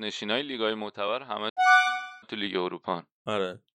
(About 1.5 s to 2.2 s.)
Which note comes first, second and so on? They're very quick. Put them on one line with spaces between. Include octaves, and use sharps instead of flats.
F#5 F#6 D6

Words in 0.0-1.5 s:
نشین های لیگ های معتبر همه